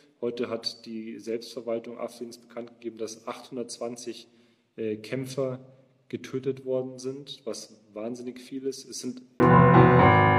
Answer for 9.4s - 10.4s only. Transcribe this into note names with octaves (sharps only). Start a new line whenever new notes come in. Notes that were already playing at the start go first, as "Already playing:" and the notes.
Already playing: F1 E2 B2
F1
E2 B2
G#1